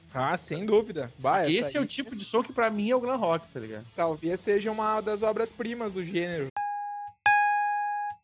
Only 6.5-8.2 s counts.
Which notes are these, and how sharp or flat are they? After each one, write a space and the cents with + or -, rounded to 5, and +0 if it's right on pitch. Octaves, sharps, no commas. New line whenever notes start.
G#5 -20
G#5 -10